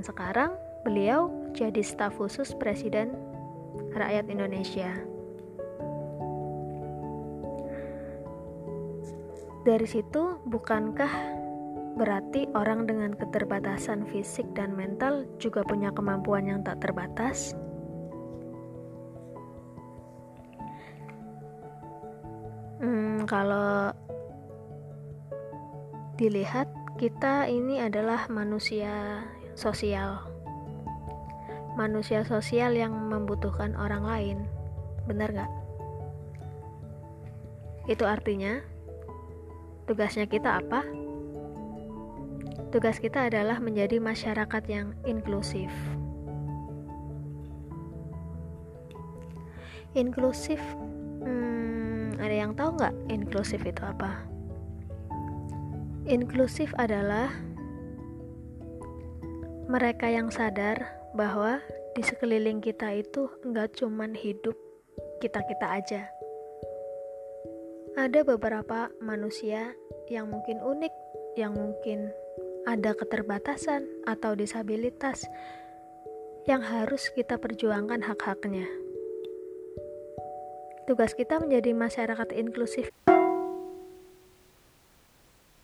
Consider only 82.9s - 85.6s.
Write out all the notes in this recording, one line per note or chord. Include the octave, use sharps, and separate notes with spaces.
E4 F#4 F5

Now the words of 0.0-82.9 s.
sekarang beliau jadi staf khusus Presiden rakyat Indonesia. Dari situ, bukankah berarti orang dengan keterbatasan fisik dan mental juga punya kemampuan yang tak terbatas? Hmm, kalau dilihat, kita ini adalah manusia sosial. Manusia sosial yang membutuhkan orang lain. Benar gak? Itu artinya tugasnya kita apa? Tugas kita adalah menjadi masyarakat yang inklusif. Inklusif, hmm, ada yang tahu nggak inklusif itu apa? Inklusif adalah mereka yang sadar bahwa di sekeliling kita itu nggak cuman hidup kita-kita aja. Ada beberapa manusia yang mungkin unik, yang mungkin ada keterbatasan atau disabilitas yang harus kita perjuangkan hak-haknya. Tugas kita menjadi masyarakat inklusif